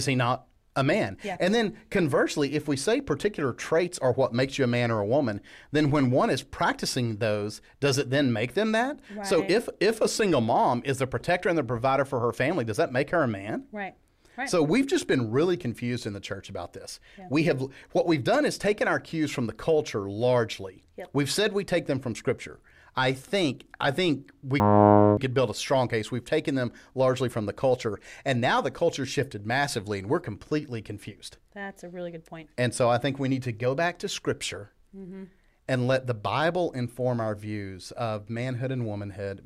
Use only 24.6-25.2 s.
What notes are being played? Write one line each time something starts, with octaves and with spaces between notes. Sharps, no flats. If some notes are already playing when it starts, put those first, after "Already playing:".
Already playing: G#2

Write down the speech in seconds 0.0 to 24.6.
is he not a man? Yeah. And then conversely, if we say particular traits are what makes you a man or a woman, then when one is practicing those, does it then make them that? Right. So if if a single mom is the protector and the provider for her family, does that make her a man? Right. Right. So we've just been really confused in the church about this. We have what we've done is taken our cues from the culture largely. Yep. We've said we take them from scripture. I think I think we